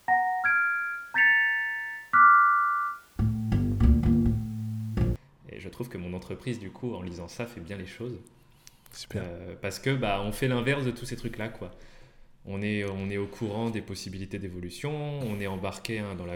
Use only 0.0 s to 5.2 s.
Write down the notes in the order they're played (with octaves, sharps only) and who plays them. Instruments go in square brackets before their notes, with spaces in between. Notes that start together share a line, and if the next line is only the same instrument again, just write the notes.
[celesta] F#5 A#5 A#6
F6 G#6 D7
A#5 G6 A6 B6 C#7 F7
D6 F6 F#6 B6
[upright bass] A2
G1
D2 A#2
G1 A#3
A2
A#1 F#2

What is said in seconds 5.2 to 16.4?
Et je trouve que mon entreprise, du coup, en lisant ça, fait bien les choses. Super. parce que bah, on fait l'inverse de tous ces trucs-là, quoi. On est, on est au courant des possibilités d'évolution, on est embarqué hein, dans la